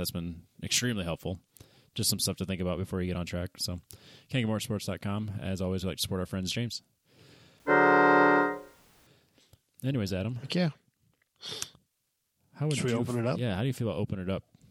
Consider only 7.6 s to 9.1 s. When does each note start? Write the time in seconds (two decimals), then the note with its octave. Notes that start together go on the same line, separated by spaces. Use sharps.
7.68 D3 F#3 D4 G#4 A#4 C5